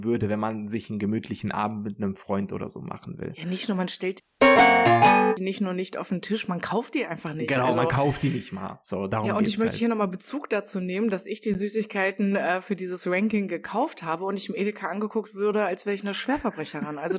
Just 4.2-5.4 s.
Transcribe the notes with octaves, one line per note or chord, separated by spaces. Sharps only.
C4 A#4 C#5
F#2 A#3 C4 F#4 F#5
A#2 F4
G3 B3 A4 G#5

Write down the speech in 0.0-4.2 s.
würde, wenn man sich einen gemütlichen Abend mit einem Freund oder so machen will. Ja, nicht nur, man stellt